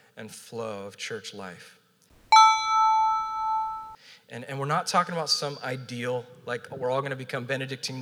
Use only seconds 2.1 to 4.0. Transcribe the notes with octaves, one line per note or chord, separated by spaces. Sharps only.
A5 E6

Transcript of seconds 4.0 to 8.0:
And, and we're not talking about some ideal, like we're all going to become Benedictine